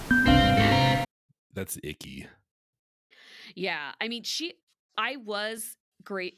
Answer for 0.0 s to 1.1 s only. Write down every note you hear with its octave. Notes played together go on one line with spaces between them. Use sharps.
B3 G6
G1 C#2 C3 B3 C4 D4 F5
G2 C3
G#2 F#4 A4
C3 C5 A#5